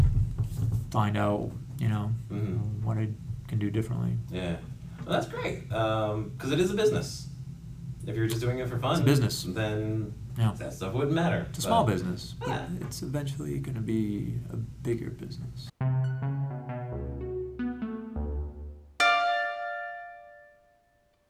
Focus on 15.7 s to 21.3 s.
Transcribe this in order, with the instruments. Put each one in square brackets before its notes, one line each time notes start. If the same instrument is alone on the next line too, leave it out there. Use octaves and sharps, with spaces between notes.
[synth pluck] C3
F#6
C#3
B2
B2
C#2
F#4
B3
A3
D2
[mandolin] D5 F5 F6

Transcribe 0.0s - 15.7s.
find out, you know, Mhm. what I can do differently. Yeah. Well, that's great. Because it is a business. If you're just doing it for fun, It's a business. then Yeah. that stuff wouldn't matter. It's a small But- business, but Yeah. it's eventually going to be a bigger business.